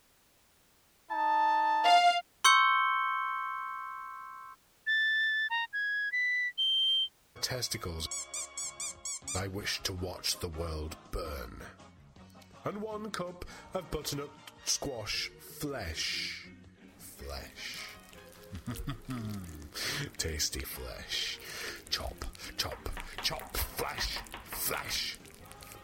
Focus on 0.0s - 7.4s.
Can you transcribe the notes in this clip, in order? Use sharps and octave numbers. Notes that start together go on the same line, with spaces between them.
D#4 A5
F5
C6 C#6 E6 G6 C#7 G7
A6
A#5
G#6
B6
G7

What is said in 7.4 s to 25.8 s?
testicles. I wish to watch the world burn. And one cup of butternut squash flesh. Flesh. Tasty flesh. Chop, chop, chop, flesh, flesh.